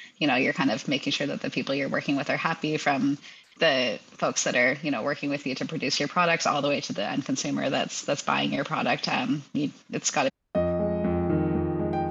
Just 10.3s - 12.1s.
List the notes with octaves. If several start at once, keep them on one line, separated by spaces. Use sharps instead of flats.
F2 D#5
G#3
F2
D#3
F2
G#3
G5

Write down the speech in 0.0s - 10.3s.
you know you're kind of making sure that the people you're working with are happy from the folks that are you know working with you to produce your products all the way to the end consumer that's that's buying your product um, you, it's got to